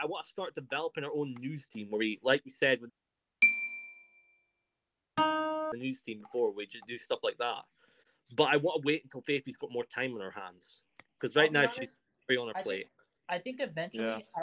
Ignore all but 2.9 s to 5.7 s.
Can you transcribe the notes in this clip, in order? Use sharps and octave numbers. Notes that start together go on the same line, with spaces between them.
D7
D#4